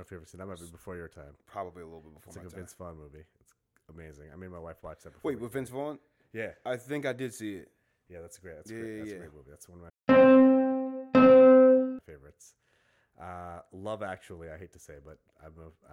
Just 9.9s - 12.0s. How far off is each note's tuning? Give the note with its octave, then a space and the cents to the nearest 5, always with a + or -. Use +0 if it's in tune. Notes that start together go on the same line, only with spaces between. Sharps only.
C4 +10
C4 -15